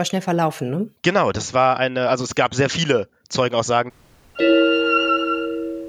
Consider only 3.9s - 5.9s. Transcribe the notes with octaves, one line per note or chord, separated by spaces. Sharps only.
E4 A#4 C#5 F6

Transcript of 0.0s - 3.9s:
schnell verlaufen, ne? Genau, das war eine, also es gab sehr viele Zeugenaussagen